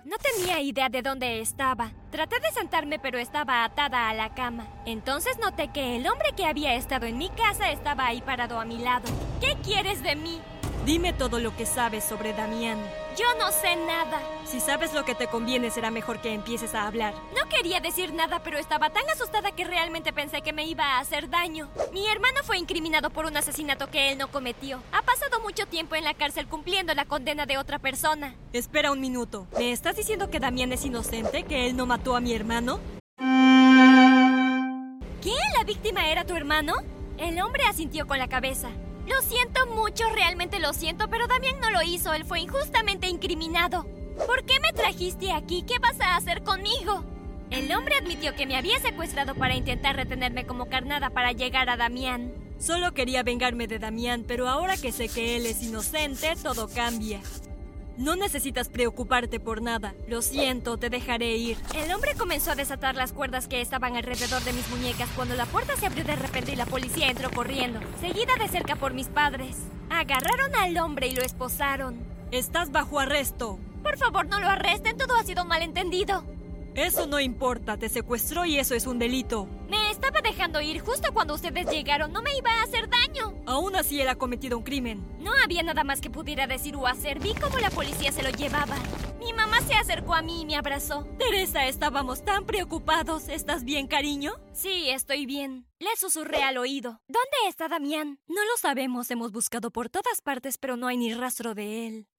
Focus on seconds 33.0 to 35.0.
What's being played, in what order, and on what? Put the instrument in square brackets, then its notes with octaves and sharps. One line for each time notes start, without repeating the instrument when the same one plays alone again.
[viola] C4 G5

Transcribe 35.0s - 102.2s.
¿Qué? ¿La víctima era tu hermano? El hombre asintió con la cabeza. Lo siento mucho, realmente lo siento, pero Damián no lo hizo, él fue injustamente incriminado. ¿Por qué me trajiste aquí? ¿Qué vas a hacer conmigo? El hombre admitió que me había secuestrado para intentar retenerme como carnada para llegar a Damián. Solo quería vengarme de Damián, pero ahora que sé que él es inocente, todo cambia. No necesitas preocuparte por nada. Lo siento, te dejaré ir. El hombre comenzó a desatar las cuerdas que estaban alrededor de mis muñecas cuando la puerta se abrió de repente y la policía entró corriendo, seguida de cerca por mis padres. Agarraron al hombre y lo esposaron. Estás bajo arresto. Por favor, no lo arresten, todo ha sido un malentendido. Eso no importa, te secuestró y eso es un delito. Me estaba dejando ir justo cuando ustedes llegaron, no me iba a hacer daño. Aún así él ha cometido un crimen. No había nada más que pudiera decir o hacer, vi cómo la policía se lo llevaba. Mi mamá se acercó a mí y me abrazó. Teresa, estábamos tan preocupados. ¿Estás bien, cariño? Sí, estoy bien. Le susurré al oído. ¿Dónde está Damián? No lo sabemos, hemos buscado por todas partes, pero no hay ni rastro de él.